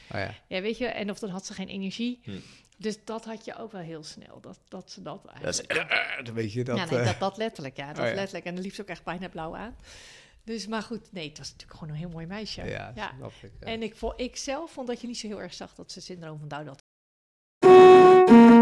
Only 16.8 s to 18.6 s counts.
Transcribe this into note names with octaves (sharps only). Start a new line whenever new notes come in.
F#4
A#3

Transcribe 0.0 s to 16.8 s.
Oh ja. Ja, weet je, en of dan had ze geen energie. Hm. Dus dat had je ook wel heel snel, dat, dat ze dat Dat is, eigenlijk... dan weet je dat. ja, nee, eh, dat, dat letterlijk, ja. Dat Oh ja. letterlijk. En dan liep ze ook echt bijna blauw aan. Dus, maar goed, nee, het was natuurlijk gewoon een heel mooi meisje. ja, ja. snap ik. ja. En ik, vo- ik zelf vond dat je niet zo heel erg zag dat ze syndroom van Down had.